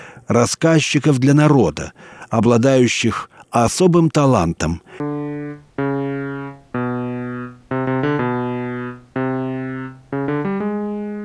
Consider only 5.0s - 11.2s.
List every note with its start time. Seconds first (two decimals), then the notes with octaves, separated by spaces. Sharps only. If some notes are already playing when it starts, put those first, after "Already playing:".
Already playing: D3
5.78 C#3
6.74 B2
7.71 C3
7.87 C3
8.03 D3
8.19 B2
9.16 C3
10.12 C#3
10.28 D3
10.45 G3
10.60 G#3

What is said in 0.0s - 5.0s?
рассказчиков для народа, обладающих особым талантом